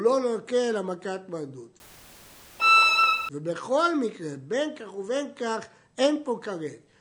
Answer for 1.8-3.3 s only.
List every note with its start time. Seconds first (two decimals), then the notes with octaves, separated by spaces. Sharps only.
2.61 E6